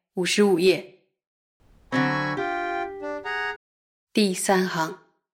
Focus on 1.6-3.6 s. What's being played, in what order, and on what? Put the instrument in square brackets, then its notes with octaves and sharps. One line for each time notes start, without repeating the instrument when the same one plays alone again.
[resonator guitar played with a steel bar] D3 F#3 C4 [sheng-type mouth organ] G#5 B5 C#6
[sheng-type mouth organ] F4 G5 [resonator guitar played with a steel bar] G4
[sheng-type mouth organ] D4
G#4 F#5 A#5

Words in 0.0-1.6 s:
五十五页